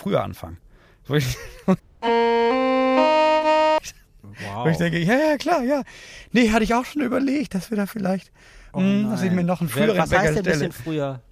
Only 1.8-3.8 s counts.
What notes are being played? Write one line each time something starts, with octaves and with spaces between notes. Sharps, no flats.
A#3
C4
D#4
D#4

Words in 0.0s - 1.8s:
früher anfangen. Wo ich,